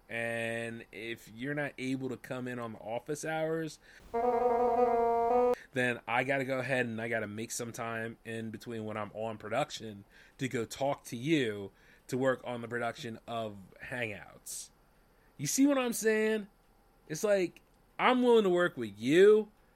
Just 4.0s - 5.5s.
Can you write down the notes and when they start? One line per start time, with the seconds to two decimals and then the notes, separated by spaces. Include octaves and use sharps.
4.14 A#3
4.22 B3
4.32 A#3
4.40 B3
4.50 A#3
4.59 B3
4.67 A#3
4.76 B3
4.85 A#3
5.30 B3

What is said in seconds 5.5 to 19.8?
then I got to go ahead and I got to make some time in between when I'm on production to go talk to you to work on the production of Hangouts. You see what I'm saying? It's like I'm willing to work with you